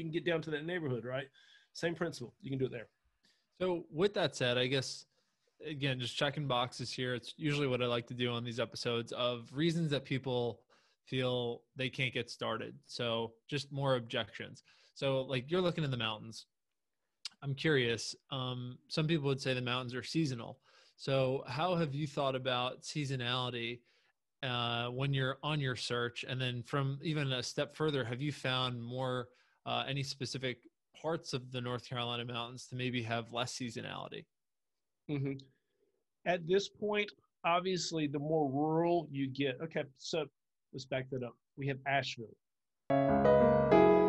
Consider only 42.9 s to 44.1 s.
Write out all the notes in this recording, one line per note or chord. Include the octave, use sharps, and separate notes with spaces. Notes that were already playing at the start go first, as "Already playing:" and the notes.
Already playing: C#3 C#5 E5
C#2
B4 D#5
A#3
F#3 E4 G#4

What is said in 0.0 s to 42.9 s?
you can get down to that neighborhood, right? Same principle. You can do it there. So, with that said, I guess again, just checking boxes here. It's usually what I like to do on these episodes of reasons that people feel they can't get started. So, just more objections. So, like you're looking in the mountains. I'm curious. Um, some people would say the mountains are seasonal. So, how have you thought about seasonality uh, when you're on your search? And then, from even a step further, have you found more uh, any specific parts of the North Carolina mountains to maybe have less seasonality? Mm-hmm. At this point, obviously, the more rural you get. Okay, so let's back that up. We have Asheville,